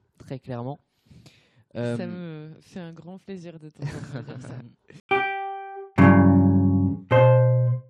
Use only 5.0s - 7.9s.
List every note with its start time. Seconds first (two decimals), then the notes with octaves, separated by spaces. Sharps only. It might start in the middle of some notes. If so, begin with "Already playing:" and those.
5.11 G4
5.98 G2 C#3 E3 F#3
7.11 B2 C5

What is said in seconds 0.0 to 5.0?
très clairement. Euh, Ça me fait un grand plaisir de t'entendre dire ça.